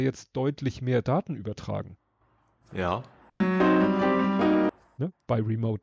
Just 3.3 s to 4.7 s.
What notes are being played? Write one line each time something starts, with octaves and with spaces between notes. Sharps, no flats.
F#3
C4 D#4 F#4 C5
G3
C4 G4 D5
G3
A#3 D#4 F#4 A#4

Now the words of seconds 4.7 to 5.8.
ne, bei Remote